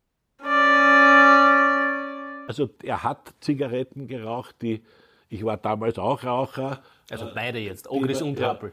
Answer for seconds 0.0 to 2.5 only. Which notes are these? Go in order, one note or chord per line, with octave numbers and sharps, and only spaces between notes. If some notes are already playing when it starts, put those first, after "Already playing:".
C#4 D5